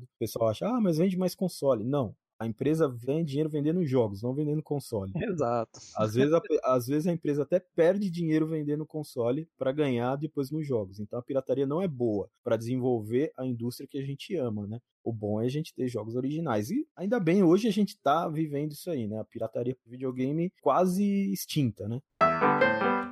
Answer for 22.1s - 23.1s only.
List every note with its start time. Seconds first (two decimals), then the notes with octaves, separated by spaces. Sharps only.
22.21 E2 E5
22.41 D3 G3 B3
22.61 A2 C5
22.81 G3 B3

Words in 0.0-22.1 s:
O pessoal acha, ah, mas vende mais console. Não, a empresa ganha dinheiro vendendo jogos, não vendendo console. Exato. Às vezes a, às vezes a empresa até perde dinheiro vendendo console para ganhar depois nos jogos. Então a pirataria não é boa para desenvolver a indústria que a gente ama, né? O bom é a gente ter jogos originais. E ainda bem, hoje a gente tá vivendo isso aí, né? A pirataria pro videogame quase extinta, né?